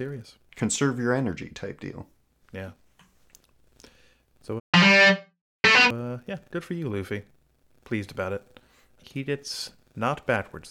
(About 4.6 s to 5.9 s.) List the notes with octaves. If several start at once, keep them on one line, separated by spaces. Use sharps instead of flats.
F3
G3
A3
B3